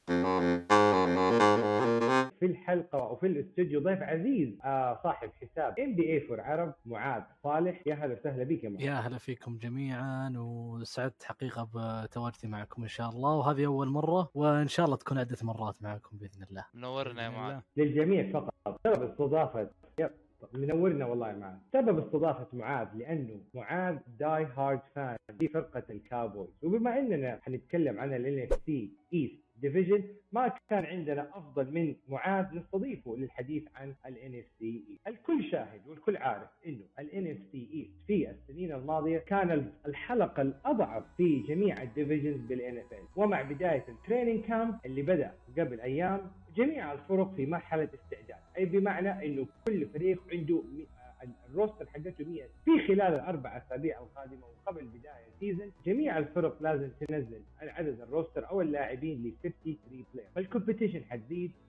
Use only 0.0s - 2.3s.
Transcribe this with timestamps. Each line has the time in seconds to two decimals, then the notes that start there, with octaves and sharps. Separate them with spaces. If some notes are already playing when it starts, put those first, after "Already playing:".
0.08 F2
0.23 F#2
0.39 F2
0.70 G#2
0.93 F#2
1.06 F2
1.16 F#2
1.30 A#2
1.39 G#2
1.57 A#2
1.62 G#2
1.80 C3
1.85 A#2
2.00 A#2
2.08 C3